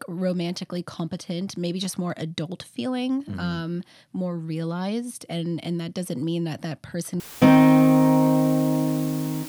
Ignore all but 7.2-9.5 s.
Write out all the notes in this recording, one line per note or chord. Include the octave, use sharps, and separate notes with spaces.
D#3 C4 D#4